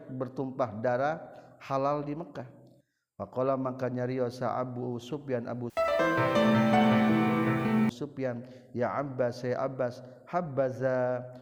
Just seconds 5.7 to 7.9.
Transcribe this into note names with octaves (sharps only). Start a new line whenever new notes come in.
E5
D5
E3 C5
C3
A3 D5
C3
A3 F#5
C3
E3
E3
C3
A3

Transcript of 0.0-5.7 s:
bertumpah darah halal di Mekah. Faqala maka nyarios Abu Sufyan Abu